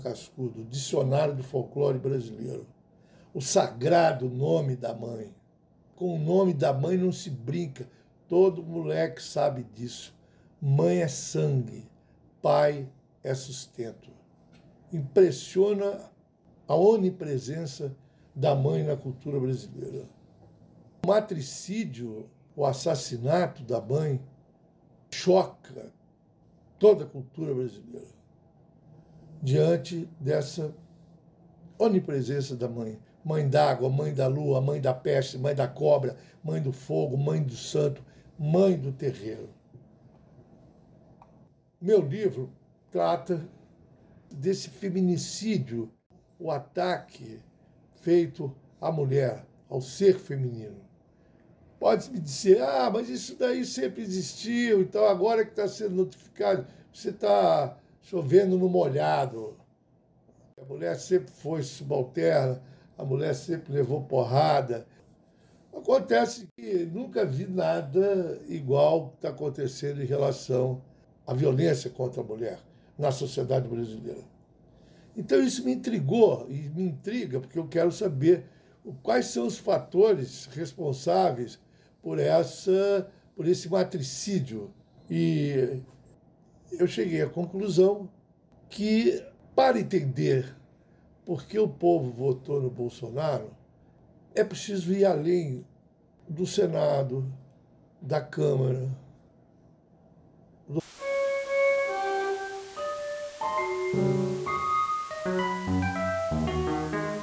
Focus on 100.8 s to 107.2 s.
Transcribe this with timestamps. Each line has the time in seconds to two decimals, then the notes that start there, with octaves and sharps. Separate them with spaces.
101.00 C#5
101.45 C#5
101.88 G4
102.76 D5 D#6
103.41 D#5 A5 C6
103.58 F#4 C7
103.93 C#3 G3
104.46 C#6 D#6 C7
105.11 D#5
105.26 F#3
105.39 B5
105.67 F#2
105.82 G5
105.96 E5
106.31 D#2
106.47 F#4
106.67 D#3
106.93 G#3